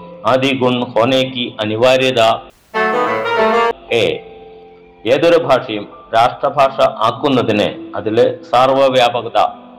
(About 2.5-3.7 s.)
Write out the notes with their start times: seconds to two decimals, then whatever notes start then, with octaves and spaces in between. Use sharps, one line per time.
2.74 F#3 A3
2.92 D#3 A#3 B3
3.06 A2 E4
3.24 A#4
3.37 G3 A3
3.52 A#3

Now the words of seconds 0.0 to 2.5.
आदि गुण होने की अनिवार्यता